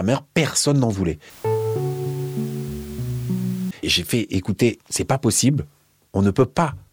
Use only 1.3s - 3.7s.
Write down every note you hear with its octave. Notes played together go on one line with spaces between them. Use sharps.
A2 A4
C#3 F#4
C#3
A3
C#2
B2
F#3